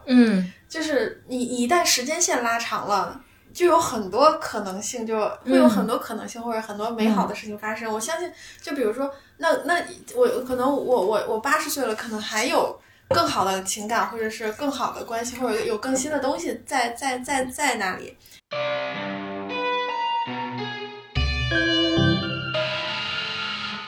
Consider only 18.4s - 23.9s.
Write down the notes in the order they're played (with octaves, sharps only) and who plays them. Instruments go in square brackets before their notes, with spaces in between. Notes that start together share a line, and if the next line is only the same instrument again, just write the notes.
[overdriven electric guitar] C3 D5
G2
B4
A#5
B2
G#4
[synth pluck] C#2 B2 D#7 [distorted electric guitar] D5
[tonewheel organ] E4 C5 [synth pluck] G6 G#6
[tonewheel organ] F#2 E3 G6 [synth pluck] C3 G3
[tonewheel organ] F6
[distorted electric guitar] F3 E4 [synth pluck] D#5
[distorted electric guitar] G#3 A4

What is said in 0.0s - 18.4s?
嗯，就是你一旦时间线拉长了。就有很多可能性，就会有很多可能性，或者很多美好的事情发生。我相信，就比如说，那那我可能我我我八十岁了，可能还有更好的情感，或者是更好的关系，或者有更新的东西在在在在那里。